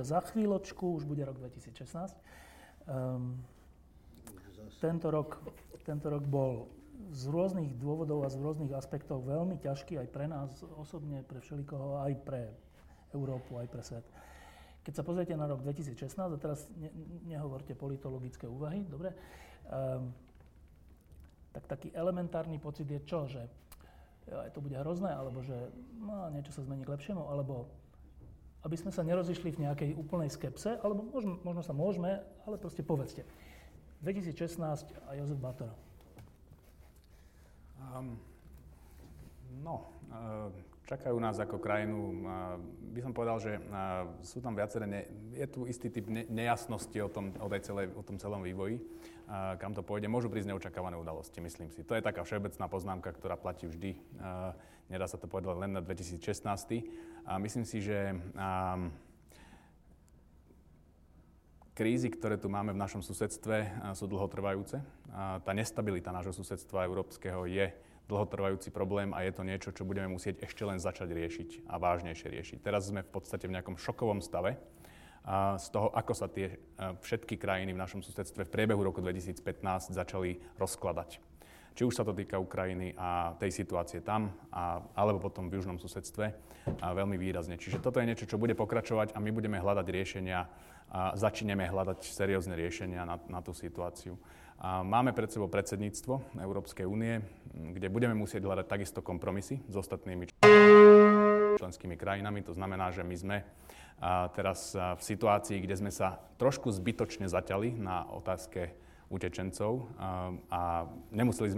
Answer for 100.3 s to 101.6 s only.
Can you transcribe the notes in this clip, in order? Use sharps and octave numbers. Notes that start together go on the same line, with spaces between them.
G#3